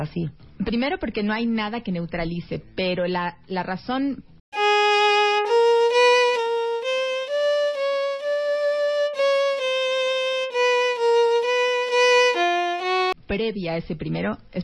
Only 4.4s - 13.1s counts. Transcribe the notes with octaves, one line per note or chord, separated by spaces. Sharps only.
G#4
A#4
B4
A#4
C5
D5
C#5
D5
C#5
C5
B4
A#4
B4
B4
F4
F#4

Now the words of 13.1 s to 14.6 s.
previa a ese primero es